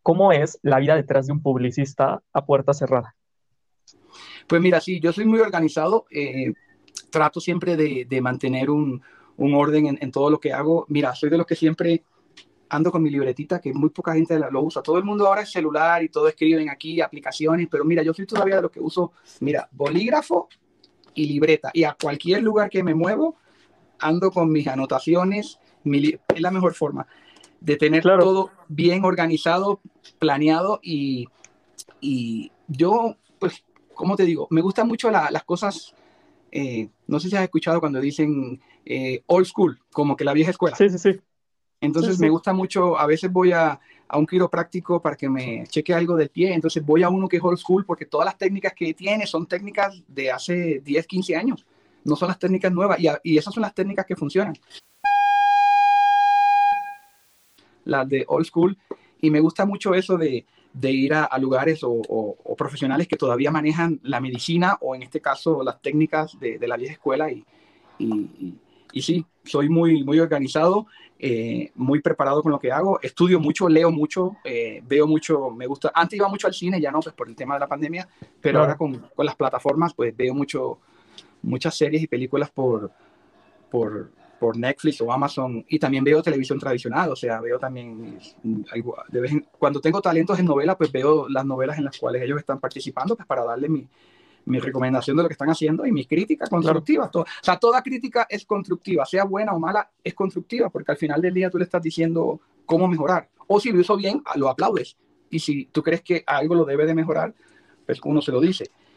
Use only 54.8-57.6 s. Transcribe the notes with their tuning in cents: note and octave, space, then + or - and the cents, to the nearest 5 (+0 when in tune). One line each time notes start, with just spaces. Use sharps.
G#5 -35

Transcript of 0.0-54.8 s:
¿Cómo es la vida detrás de un publicista a puerta cerrada? Pues mira, sí, yo soy muy organizado, eh, trato siempre de, de mantener un, un orden en, en, todo lo que hago. Mira, soy de los que siempre ando con mi libretita, que muy poca gente lo usa. Todo el mundo ahora es celular y todo escriben aquí, aplicaciones, pero mira, yo soy todavía de los que uso, mira, bolígrafo y libreta. Y a cualquier lugar que me muevo, ando con mis anotaciones, mi es la mejor forma. de tener todo bien organizado, planeado y, y yo, pues, ¿cómo te digo? Me gustan mucho las cosas, eh, no sé si has escuchado cuando dicen eh, old school, como que la vieja escuela. Sí, sí, sí. Entonces me gusta mucho, a veces voy a, a un quiropráctico para que me cheque algo del pie, entonces voy a uno que es old school porque todas las técnicas que tiene son técnicas de hace 10, 15 años, no son las técnicas nuevas y, y esas son las técnicas que funcionan,